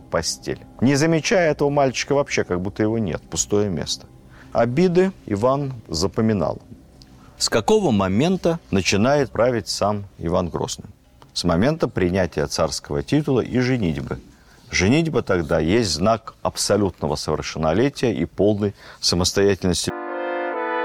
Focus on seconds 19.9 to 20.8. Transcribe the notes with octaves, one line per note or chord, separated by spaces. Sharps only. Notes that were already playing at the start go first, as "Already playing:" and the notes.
Already playing: B3 D4 F4
A#4 C5
B3 E4 A4 B4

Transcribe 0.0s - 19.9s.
постель, не замечая этого мальчика вообще, как будто его нет, пустое место. Обиды Иван запоминал. С какого момента начинает править сам Иван Грозный? С момента принятия царского титула и женитьбы. Женитьба тогда есть знак абсолютного совершеннолетия и полной самостоятельности